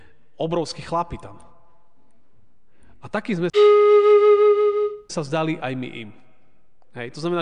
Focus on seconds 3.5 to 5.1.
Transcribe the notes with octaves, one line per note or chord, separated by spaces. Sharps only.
G#4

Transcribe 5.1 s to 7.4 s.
sa zdali aj my im. Hej, to znamená,